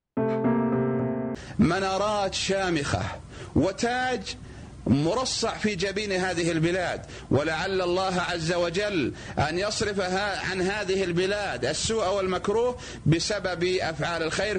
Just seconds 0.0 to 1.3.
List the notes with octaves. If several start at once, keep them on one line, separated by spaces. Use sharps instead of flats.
C3 A3
C3 A#3
C3
C3